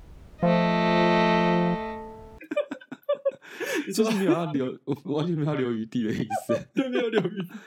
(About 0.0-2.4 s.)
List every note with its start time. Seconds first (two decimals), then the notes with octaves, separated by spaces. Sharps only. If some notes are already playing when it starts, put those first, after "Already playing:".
0.43 F3 A3 D#5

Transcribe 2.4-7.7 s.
就是没有要留， 完全没有留余地的意思。对，没有留余，